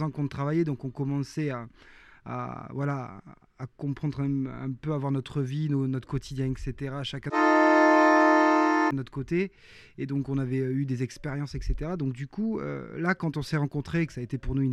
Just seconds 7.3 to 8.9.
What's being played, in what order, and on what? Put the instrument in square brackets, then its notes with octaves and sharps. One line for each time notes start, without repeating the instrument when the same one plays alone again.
[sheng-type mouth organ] D#4 F4 A4 D#5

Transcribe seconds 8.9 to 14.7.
de notre côté. Et donc on avait eu des expériences, etc. Donc du coup, euh, là, quand on s'est rencontrés, et que ça a été pour nous une